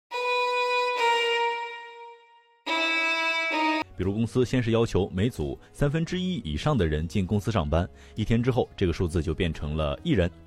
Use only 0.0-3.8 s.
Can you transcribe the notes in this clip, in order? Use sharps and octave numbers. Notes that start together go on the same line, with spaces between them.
B4
A#4
E4
D#4